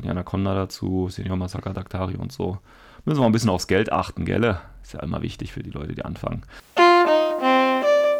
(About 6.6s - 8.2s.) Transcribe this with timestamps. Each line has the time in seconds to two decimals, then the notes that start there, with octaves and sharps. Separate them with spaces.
6.77 F4
7.08 D#4
7.41 C4
7.85 D5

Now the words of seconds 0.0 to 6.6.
die Anaconda dazu, Senior Masaka Daktari und so. Müssen wir ein bisschen aufs Geld achten, gell? Ist ja immer wichtig für die Leute, die anfangen.